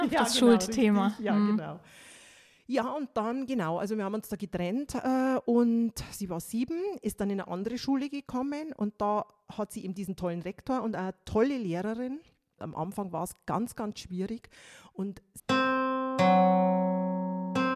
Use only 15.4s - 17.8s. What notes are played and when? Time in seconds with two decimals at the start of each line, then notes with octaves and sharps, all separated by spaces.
15.49 C4
16.19 F#3
17.55 C4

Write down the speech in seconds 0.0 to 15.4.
Auf ja, das genau, Schuldthema. Richtig. Ja, mhm. genau. Ja, und dann, genau, also wir haben uns da getrennt äh, und sie war sieben, ist dann in eine andere Schule gekommen und da hat sie eben diesen tollen Rektor und eine tolle Lehrerin. Am Anfang war es ganz, ganz schwierig und